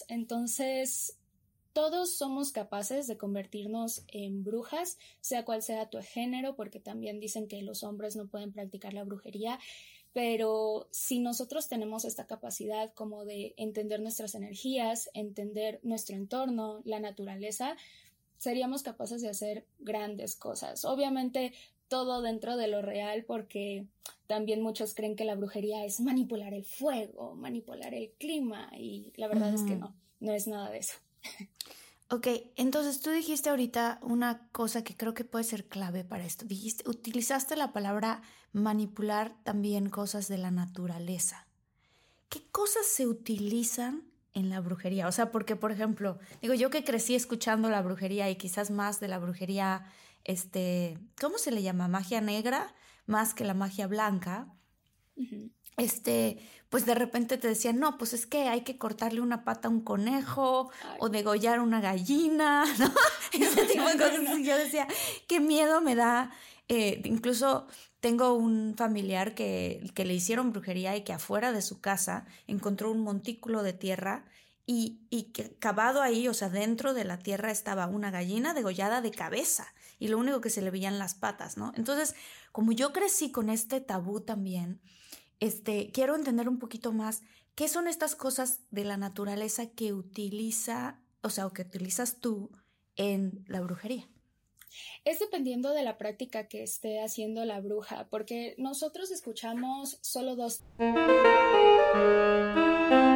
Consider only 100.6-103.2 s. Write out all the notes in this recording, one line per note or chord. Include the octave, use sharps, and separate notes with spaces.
A#3
E4
C5
A#4
G#4
D5
G#3
E4
C4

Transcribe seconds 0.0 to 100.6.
Entonces, todos somos capaces de convertirnos en brujas, sea cual sea tu género, porque también dicen que los hombres no pueden practicar la brujería, pero si nosotros tenemos esta capacidad como de entender nuestras energías, entender nuestro entorno, la naturaleza, seríamos capaces de hacer grandes cosas. Obviamente todo dentro de lo real porque también muchos creen que la brujería es manipular el fuego, manipular el clima y la verdad es que no, no es nada de eso. Ok, entonces tú dijiste ahorita una cosa que creo que puede ser clave para esto. Dijiste, utilizaste la palabra manipular también cosas de la naturaleza. ¿Qué cosas se utilizan en la brujería? O sea, porque, por ejemplo, digo, yo que crecí escuchando la brujería y quizás más de la brujería, este, ¿cómo se le llama? Magia negra, más que la magia blanca este, pues de repente te decían, no, pues es que hay que cortarle una pata a un conejo o degollar una gallina, ¿no? Ese tipo de cosas. Yo decía, qué miedo me da. Eh, incluso tengo un familiar que, que le hicieron brujería y que afuera de su casa encontró un montículo de tierra y, y, que cavado ahí, o sea, dentro de la tierra estaba una gallina degollada de cabeza y lo único que se le veían las patas, ¿no? Entonces, como yo crecí con este tabú también, este, quiero entender un poquito más qué son estas cosas de la naturaleza que utiliza, o sea, o que utilizas tú en la brujería. Es dependiendo de la práctica que esté haciendo la bruja, porque nosotros escuchamos solo dos